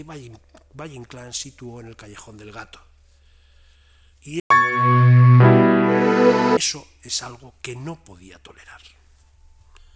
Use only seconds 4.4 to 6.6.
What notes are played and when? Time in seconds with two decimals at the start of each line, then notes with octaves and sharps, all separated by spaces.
4.50 B2 C#6 G#6 A6
5.40 B2 G3 E4
5.79 B3 A4 B4